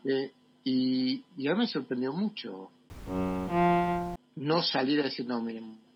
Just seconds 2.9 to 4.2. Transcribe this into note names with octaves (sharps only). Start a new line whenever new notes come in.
F#2
F3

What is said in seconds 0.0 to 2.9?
Eh, y, y a mí me sorprendió mucho